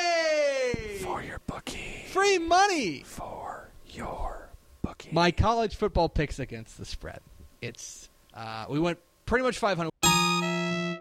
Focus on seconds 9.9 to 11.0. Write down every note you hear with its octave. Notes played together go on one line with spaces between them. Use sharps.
F3 G#5 A#5 D#6
E5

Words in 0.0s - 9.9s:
For your bookie. Free money! For your bookie. My college football picks against the spread. It's uh, we went pretty much 500.